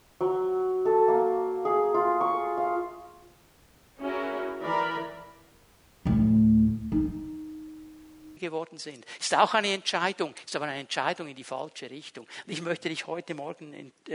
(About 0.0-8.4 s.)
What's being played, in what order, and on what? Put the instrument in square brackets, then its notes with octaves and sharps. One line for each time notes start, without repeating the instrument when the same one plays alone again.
[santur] F#3
A4
A#3
G#4
F4
C#6
F5
[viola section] C#4 E4 F#4 G#4 A#4
E3 A#4 D5 B5
[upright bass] D2 A2
D#4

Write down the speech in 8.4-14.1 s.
geworden sind. Ist auch eine Entscheidung, ist aber eine Entscheidung in die falsche Richtung. Und ich möchte dich heute Morgen